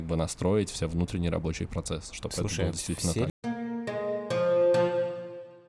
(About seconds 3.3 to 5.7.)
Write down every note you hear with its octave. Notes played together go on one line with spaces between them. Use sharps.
A#3
G#3
F3
F3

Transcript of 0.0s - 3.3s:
бы настроить все внутренние рабочие процессы, чтобы Слушай, это было действительно все так.